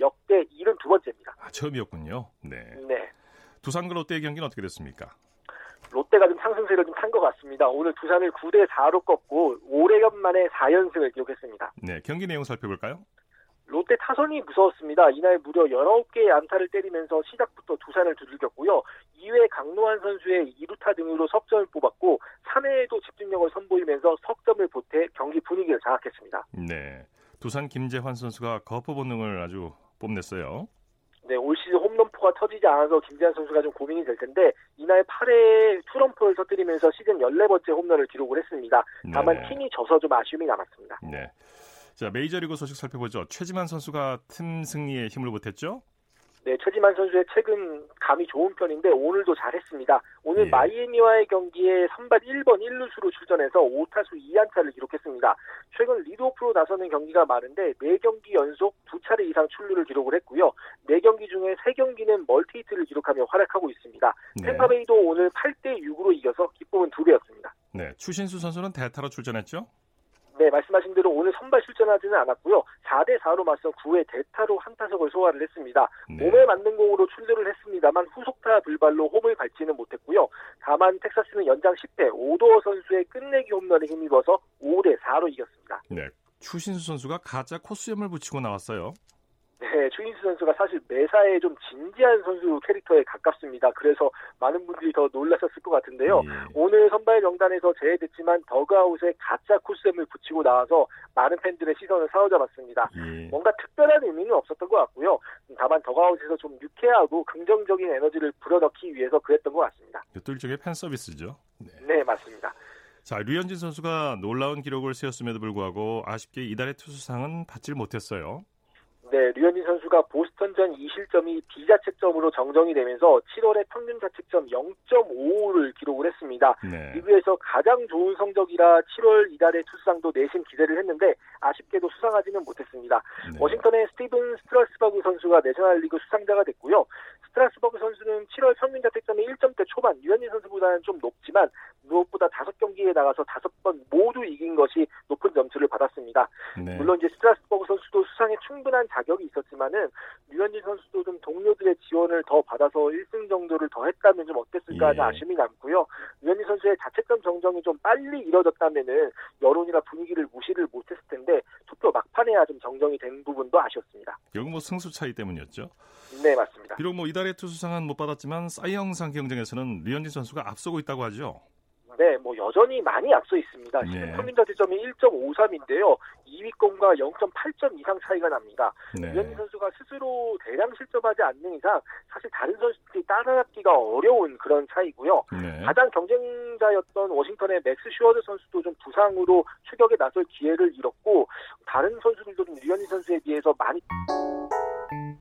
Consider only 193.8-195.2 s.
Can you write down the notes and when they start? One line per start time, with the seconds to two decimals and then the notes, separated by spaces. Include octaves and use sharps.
193.90 F2 A#5 C#6
194.08 D4 F4 F#4 G#4 C#5
194.51 G#4 A4 B4 E5 F#5 A#5
194.89 D3 A5